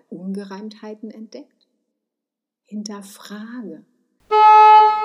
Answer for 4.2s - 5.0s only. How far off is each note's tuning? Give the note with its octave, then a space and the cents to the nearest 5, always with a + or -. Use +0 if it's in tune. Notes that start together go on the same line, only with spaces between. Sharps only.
A4 -45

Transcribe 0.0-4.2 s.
Ungereimtheiten entdeckt? Hinterfrage.